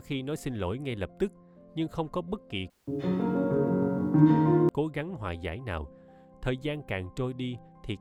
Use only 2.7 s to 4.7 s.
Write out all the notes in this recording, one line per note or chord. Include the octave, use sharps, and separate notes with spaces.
C#3
F#3
A#3
C#4
C#3
F#3
A#3
C#4
D#3
A#3
F4